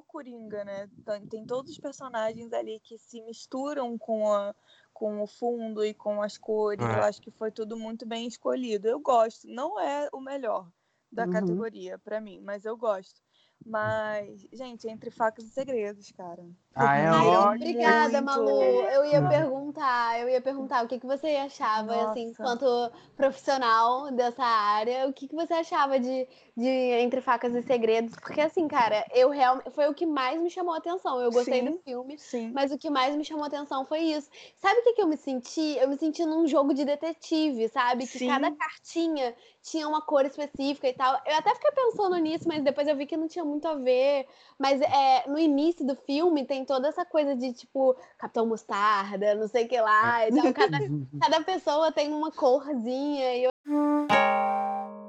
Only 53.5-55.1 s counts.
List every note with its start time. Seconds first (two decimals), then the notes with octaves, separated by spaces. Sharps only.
53.67 D4
54.09 G#3 A#4 C#5 G5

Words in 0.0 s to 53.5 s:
Coringa, né? Tem, tem todos os personagens ali que se misturam com, a, com o fundo e com as cores. É. Eu acho que foi tudo muito bem escolhido. Eu gosto. Não é o melhor da Uhum. categoria pra mim, mas eu gosto. Mas, gente, entre facas e segredos, cara. Ah, é Ai, ótimo. obrigada, Muito. Malu. Eu ia perguntar, eu ia perguntar o que, que você achava, Nossa. assim, enquanto profissional dessa área, o que, que você achava de, de Entre Facas e Segredos? Porque, assim, cara, eu realmente. Foi o que mais me chamou a atenção. Eu gostei Sim. do filme. Sim. Mas o que mais me chamou a atenção foi isso. Sabe o que, que eu me senti? Eu me senti num jogo de detetive, sabe? Que Sim. cada cartinha tinha uma cor específica e tal. Eu até fiquei pensando nisso, mas depois eu vi que não tinha muito a ver. Mas é, no início do filme tem toda essa coisa de, tipo, Capitão Mostarda, não sei o que lá. Então, cada, cada pessoa tem uma corzinha e eu